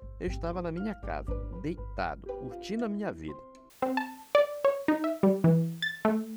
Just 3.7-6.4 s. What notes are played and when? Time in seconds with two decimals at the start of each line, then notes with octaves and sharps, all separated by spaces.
3.82 C4
3.97 A5
4.35 D5
4.65 C#5
4.88 D#4
5.04 E5
5.23 G3
5.44 E3
5.82 A6
6.05 A3